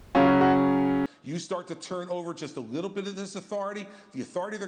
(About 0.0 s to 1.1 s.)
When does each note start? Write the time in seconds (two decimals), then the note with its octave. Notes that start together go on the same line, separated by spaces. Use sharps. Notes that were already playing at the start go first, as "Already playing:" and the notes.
0.15 C#3 F#3 C#4 F4
0.27 F#4
0.41 F#4